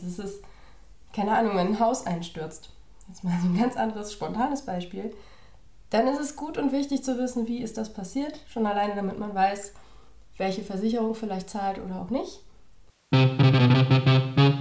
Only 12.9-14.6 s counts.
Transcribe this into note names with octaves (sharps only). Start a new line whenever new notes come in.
C3
C#3
C3
C3
B2
B2
C3
C3
C3
C#3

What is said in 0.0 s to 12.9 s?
Es ist, keine Ahnung, wenn ein Haus einstürzt, jetzt mal so ein ganz anderes, spontanes Beispiel, dann ist es gut und wichtig zu wissen, wie ist das passiert, schon alleine damit man weiß, welche Versicherung vielleicht zahlt oder auch nicht.